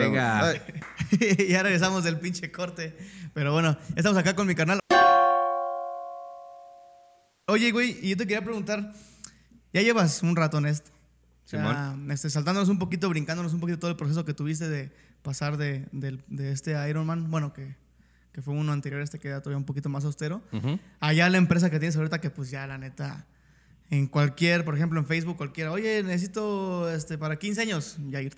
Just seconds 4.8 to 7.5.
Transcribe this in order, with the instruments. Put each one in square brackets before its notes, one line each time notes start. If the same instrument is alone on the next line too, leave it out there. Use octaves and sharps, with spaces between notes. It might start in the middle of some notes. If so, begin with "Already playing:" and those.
[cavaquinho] F4 C#5 F#5 G5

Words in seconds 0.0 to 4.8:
Venga. Ya regresamos del pinche corte. Pero bueno, estamos acá con mi canal.